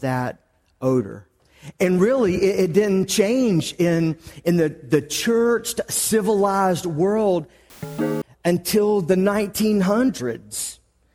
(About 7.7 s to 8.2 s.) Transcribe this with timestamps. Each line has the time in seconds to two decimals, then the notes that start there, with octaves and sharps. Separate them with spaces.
7.83 D#3
7.98 A#3 D#4 G#4 C5